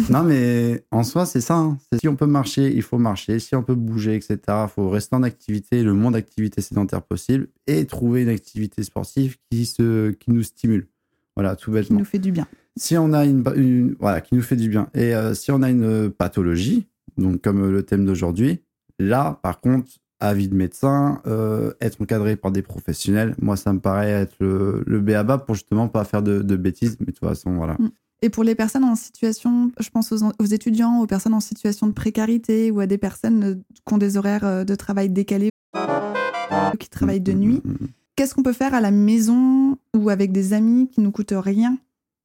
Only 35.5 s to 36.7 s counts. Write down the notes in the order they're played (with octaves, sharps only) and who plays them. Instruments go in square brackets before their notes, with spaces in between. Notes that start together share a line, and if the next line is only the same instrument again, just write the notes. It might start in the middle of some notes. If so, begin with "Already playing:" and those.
[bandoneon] F#3 G#3 E4 D#6
C#3 E3 D4
G#3
B4 C5
F5 B5 D6
G2 D#3 G3 A5